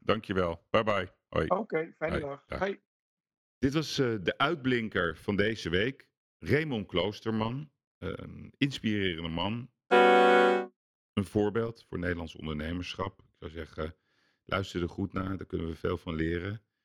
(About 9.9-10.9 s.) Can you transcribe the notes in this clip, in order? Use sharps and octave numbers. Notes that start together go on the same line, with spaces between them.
G3 B3 C#4 F#4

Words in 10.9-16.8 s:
Een voorbeeld voor Nederlands ondernemerschap. Ik zou zeggen, luister er goed naar. Daar kunnen we veel van leren.